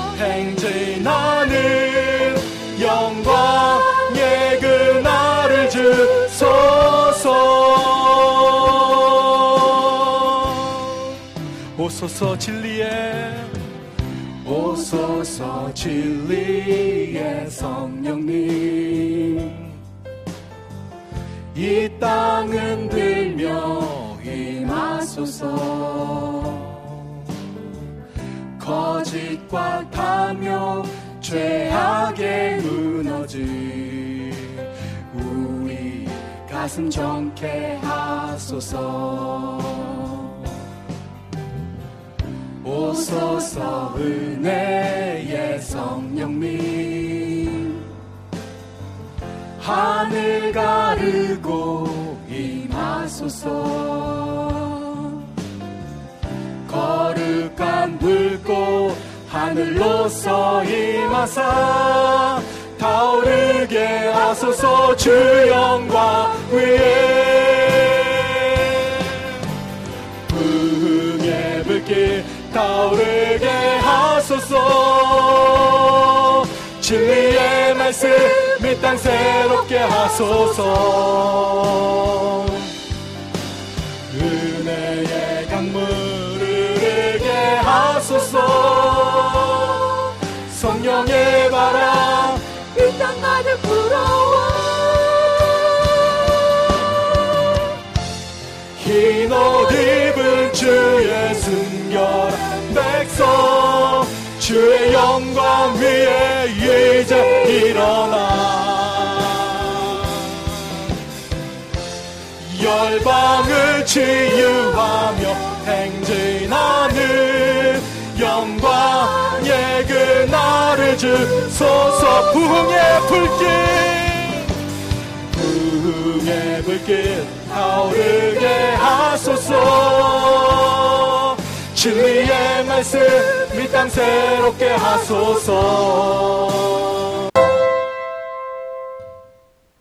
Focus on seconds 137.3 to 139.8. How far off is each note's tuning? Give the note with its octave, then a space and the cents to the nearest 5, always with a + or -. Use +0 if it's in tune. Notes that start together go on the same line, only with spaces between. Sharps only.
C5 +0 E5 +0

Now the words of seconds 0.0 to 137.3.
행진하는 영광의 그날을 주소서. 오소서 진리의 오소서 진리의 성령님. 이 땅은 들며 임하소서 거짓과 타며 죄악에 무너질 우리 가슴 정케 하소서. 오소서 은혜의 성령님. 하늘 가르고 임하소서 거룩한 불꽃 하늘로서 임하사. 타오르게 하소서 주 영광 위에. 부흥의 불길 타오르게 하소서. 진리의 말씀 이 땅 새롭게 하소서 흰옷 입은 주의 순결한 백성 주의 영광 위에 이제 일어나. 열방을 치유하며 행 주소서 부흥의 불길. 부흥의 불길 타오르게 하소서. 진리의 말씀 이 땅 새롭게 하소서.